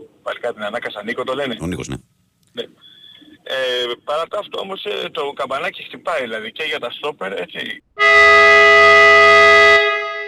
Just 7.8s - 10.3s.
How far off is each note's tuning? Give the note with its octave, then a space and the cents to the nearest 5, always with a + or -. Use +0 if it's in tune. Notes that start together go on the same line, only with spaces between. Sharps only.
G#4 +0 E5 +5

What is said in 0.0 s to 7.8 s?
παλικάρι την Ανάκα Νίκο το λένε. Ο Νίκος, ναι. Ναι. Ε, παρά τα αυτό όμως ε, το καμπανάκι χτυπάει δηλαδή και για τα στόπερ έτσι,